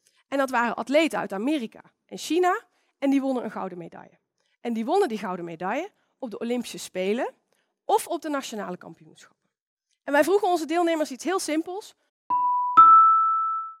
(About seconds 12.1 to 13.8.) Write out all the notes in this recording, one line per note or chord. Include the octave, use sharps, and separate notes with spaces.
B5
E6